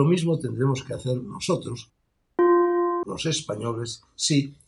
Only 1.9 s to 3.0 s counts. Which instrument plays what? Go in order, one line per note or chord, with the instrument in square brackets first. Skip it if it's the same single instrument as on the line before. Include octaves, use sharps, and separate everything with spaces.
[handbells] F4